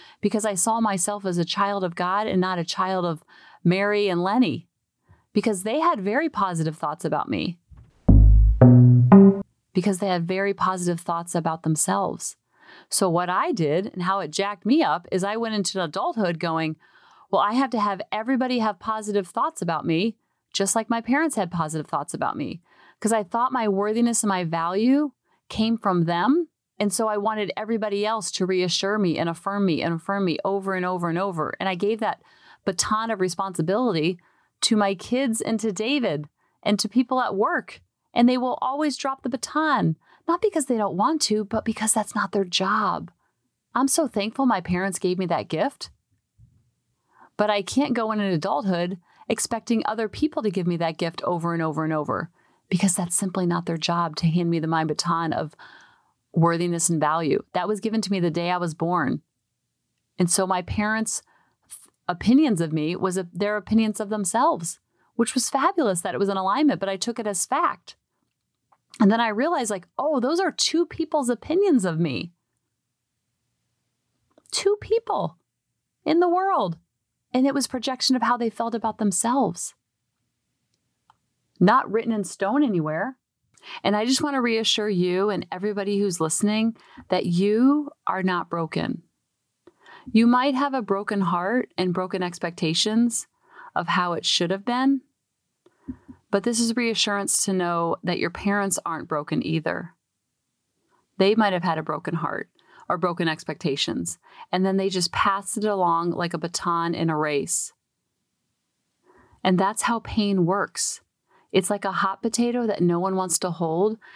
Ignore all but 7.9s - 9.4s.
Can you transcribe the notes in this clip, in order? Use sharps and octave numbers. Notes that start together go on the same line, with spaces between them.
G#1
B2
G3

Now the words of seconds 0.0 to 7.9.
because I saw myself as a child of God and not a child of Mary and Lenny because they had very positive thoughts about me,